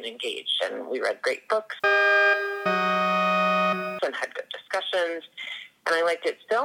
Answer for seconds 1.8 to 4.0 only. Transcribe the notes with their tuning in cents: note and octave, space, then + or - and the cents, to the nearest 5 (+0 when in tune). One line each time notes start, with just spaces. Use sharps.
G4 +35 D#5 -10
F#3 +0 D#5 +0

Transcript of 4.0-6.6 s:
and had good discussions. And I liked it so